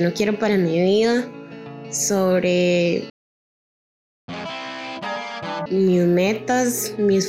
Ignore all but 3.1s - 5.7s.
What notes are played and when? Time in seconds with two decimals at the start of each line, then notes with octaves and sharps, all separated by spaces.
4.29 F2 G#3
4.45 C4 E4
5.02 G3 A#3 G#4 A#4 G#5
5.16 A#3
5.43 E3 G3 D4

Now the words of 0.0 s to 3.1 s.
no quiero para mi vida, sobre